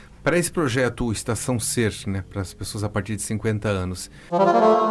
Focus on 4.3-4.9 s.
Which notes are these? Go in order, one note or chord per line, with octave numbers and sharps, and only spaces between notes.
F3
G3
F4
A#3
A3